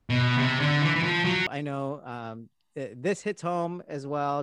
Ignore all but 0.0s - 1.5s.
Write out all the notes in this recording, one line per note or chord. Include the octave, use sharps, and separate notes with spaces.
B2
C3
D3
E3
E3
F3
F#3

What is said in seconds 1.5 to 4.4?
I know um, th- this hits home as well,